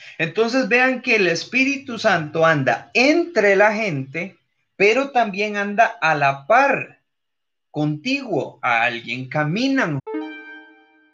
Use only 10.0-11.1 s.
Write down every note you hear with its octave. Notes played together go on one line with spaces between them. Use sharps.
A4
D#4
G5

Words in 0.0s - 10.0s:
Entonces vean que el Espíritu Santo anda entre la gente, pero también anda a la par contiguo a alguien, caminan